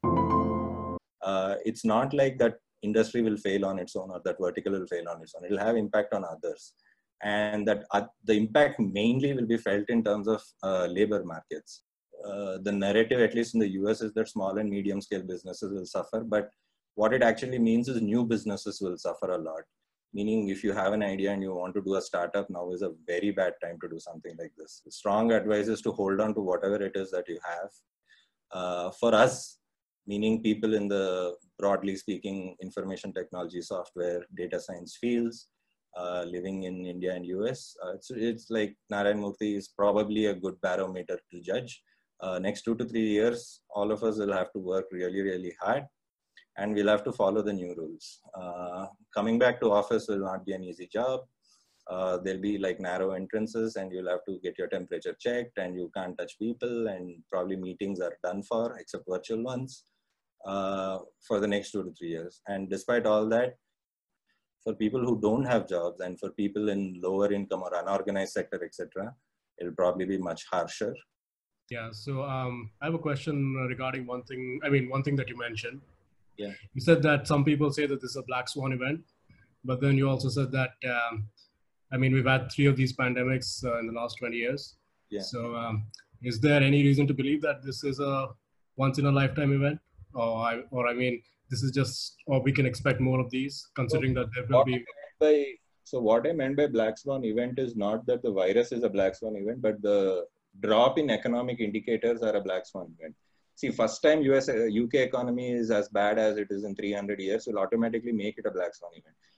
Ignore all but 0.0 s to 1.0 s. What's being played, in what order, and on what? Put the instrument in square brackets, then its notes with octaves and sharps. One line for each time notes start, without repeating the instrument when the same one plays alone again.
[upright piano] F1 F2 E3 C6
B5
C6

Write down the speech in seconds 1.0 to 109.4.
uh, it's not like that industry will fail on its own or that vertical will fail on its own. It will have impact on others. And that uh, the impact mainly will be felt in terms of uh, labor markets. Uh, the narrative, at least in the US, is that small and medium scale businesses will suffer. But what it actually means is new businesses will suffer a lot. Meaning, if you have an idea and you want to do a startup, now is a very bad time to do something like this. Strong advice is to hold on to whatever it is that you have. Uh, for us, meaning people in the broadly speaking information technology, software, data science fields, uh, living in India and US. Uh, it's, it's like Narayan Murthy is probably a good barometer to judge. Uh, next two to three years, all of us will have to work really, really hard and we'll have to follow the new rules. Uh, coming back to office will not be an easy job. Uh, there'll be like narrow entrances and you'll have to get your temperature checked and you can't touch people and probably meetings are done for except virtual ones uh, for the next two to three years. And despite all that, for people who don't have jobs and for people in lower income or unorganized sector, etc., it'll probably be much harsher. Yeah. So um, I have a question regarding one thing. I mean, one thing that you mentioned. Yeah. You said that some people say that this is a black swan event, but then you also said that um, I mean we've had three of these pandemics uh, in the last 20 years. Yeah. So um, is there any reason to believe that this is a once in a lifetime event, or I, or I mean this is just or we can expect more of these considering that there will be by, so what I meant by black swan event is not that the virus is a black swan event, but the drop in economic indicators are a black swan event. See, first time US uh, UK economy is as bad as it is in 300 years will automatically make it a black swan event.